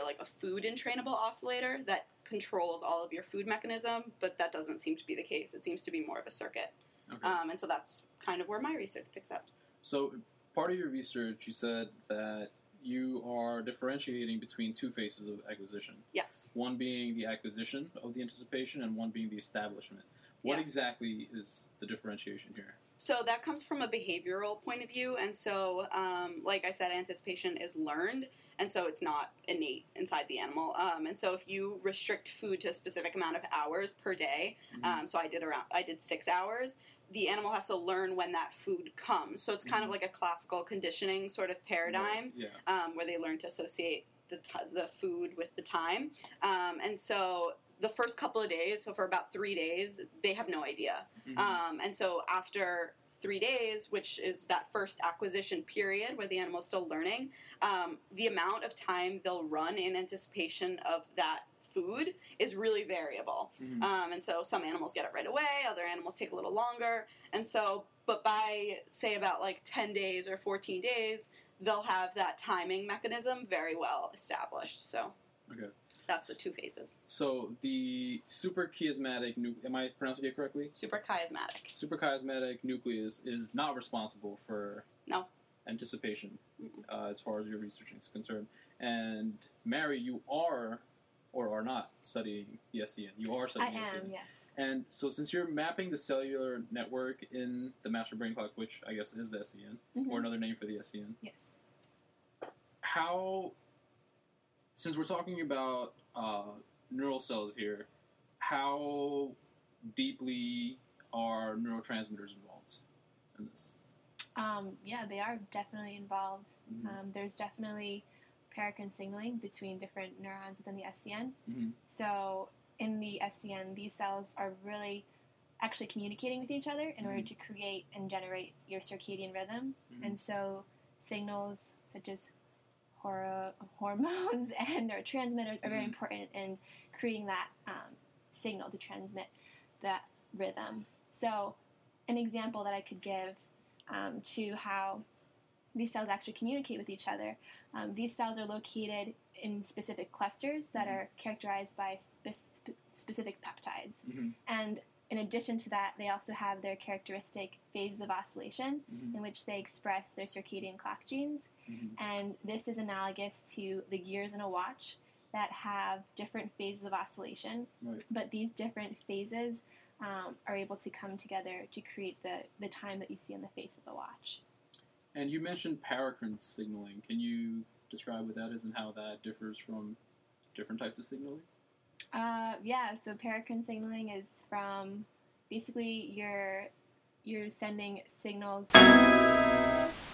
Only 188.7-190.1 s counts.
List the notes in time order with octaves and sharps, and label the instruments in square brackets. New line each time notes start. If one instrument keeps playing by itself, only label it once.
[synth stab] C2 B2 G#6 [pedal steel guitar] C4 D#4 E4